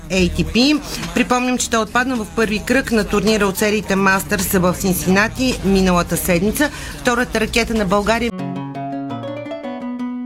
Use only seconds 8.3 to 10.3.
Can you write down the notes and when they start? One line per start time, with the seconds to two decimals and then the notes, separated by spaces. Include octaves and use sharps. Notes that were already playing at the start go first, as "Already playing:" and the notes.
Already playing: F#3
8.39 C#3
8.56 C#3
8.75 C#3
8.92 C#4
9.10 A#2 B4
9.23 D4 C#5
9.37 D5
9.46 D4
9.51 E5
9.63 B3 C#5
9.82 B3
9.99 B3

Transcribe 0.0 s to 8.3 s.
ATP. Припомням, че той отпадна в първи кръг на турнира от сериите Мастърс в Синсинати миналата седмица. Втората ракета на България